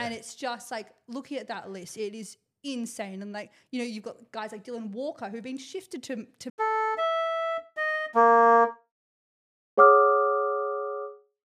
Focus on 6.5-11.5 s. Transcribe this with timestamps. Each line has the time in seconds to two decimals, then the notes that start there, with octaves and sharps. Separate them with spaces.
6.59 A4
6.98 E5
7.77 D#5
8.15 A#3
9.78 G#4 C#5 F#5 D6 D#6 F6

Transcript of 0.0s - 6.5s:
And it's just like looking at that list, it is insane. And like, you know, you've got guys like Dylan Walker who've been shifted to to